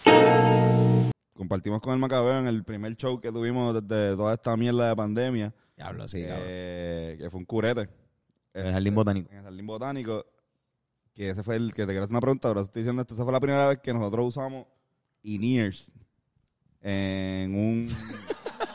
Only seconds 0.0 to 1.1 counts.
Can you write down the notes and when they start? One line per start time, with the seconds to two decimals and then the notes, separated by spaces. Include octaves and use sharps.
0.07 B1 A#3 D#4 A4